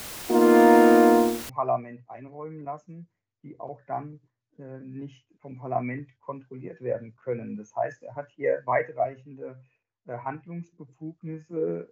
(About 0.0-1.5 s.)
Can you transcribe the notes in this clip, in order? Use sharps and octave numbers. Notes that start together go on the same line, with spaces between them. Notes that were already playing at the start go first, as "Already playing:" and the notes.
A#3 B3 D#4 F4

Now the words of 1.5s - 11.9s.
Parlament einräumen lassen, die auch dann nicht vom Parlament kontrolliert werden können. Das heißt, er hat hier weitreichende äh, Handlungsbefugnisse,